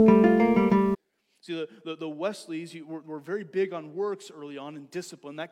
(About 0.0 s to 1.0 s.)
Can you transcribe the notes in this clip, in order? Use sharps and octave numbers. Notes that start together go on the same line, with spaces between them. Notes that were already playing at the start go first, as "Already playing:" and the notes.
Already playing: A3
G3
F4
A#3
G3
G3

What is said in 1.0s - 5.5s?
See, the, the, the Wesleys were, were, very big on works early on and discipline. That